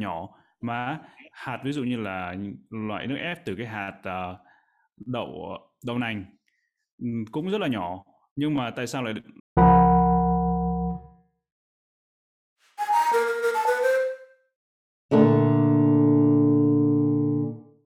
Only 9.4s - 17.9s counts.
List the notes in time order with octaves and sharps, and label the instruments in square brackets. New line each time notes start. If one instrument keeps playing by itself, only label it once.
[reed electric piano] C#2 F3 A#4 F#5 B5
[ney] G#5
A#5
A#4
A#4
A#4
A5
B4
C5
[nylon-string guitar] A#2 D3 A3 D4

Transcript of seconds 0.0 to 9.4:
nhỏ mà hạt ví dụ như là loại nước ép từ cái hạt uh, đậu đậu nành ừ, cũng rất là nhỏ. Nhưng mà tại sao lại